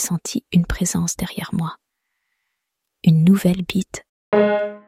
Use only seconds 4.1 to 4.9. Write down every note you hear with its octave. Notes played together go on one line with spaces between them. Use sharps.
G#3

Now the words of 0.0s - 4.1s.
senti une présence derrière moi. Une nouvelle bite